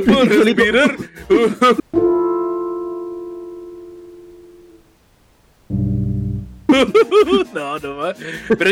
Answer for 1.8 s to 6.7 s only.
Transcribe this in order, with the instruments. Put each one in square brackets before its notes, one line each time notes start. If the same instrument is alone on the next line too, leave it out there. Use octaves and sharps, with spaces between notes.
[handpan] E4 F4 A4
[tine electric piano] B1 G2